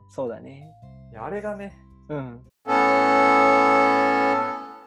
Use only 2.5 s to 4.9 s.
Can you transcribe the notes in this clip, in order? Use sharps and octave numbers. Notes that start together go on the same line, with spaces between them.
A2 B3 C#4 A4